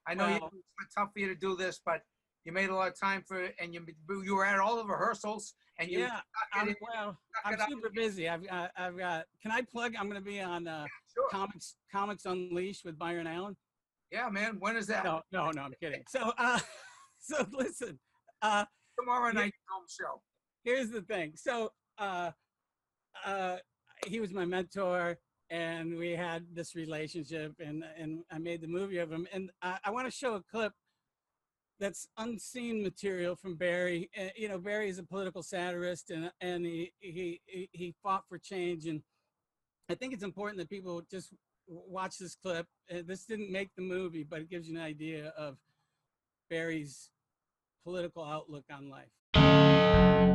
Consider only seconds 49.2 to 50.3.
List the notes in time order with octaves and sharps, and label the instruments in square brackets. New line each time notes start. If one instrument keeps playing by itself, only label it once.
[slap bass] D2 D3 C#4 [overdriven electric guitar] A4 D#5
[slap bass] F#1 F#2